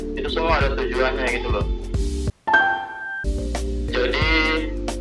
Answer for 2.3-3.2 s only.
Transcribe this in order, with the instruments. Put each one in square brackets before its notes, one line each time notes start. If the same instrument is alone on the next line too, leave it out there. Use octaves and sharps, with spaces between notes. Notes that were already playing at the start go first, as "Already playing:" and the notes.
[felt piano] A5
G6
G5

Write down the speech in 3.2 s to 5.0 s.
Jadi